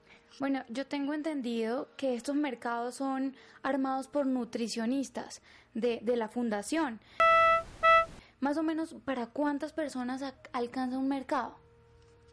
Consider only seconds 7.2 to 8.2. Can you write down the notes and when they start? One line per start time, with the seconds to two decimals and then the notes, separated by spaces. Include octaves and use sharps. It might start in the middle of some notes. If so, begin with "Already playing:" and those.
Already playing: E5
7.84 E5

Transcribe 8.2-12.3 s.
Más o menos, ¿para cuántas personas alcanza un mercado?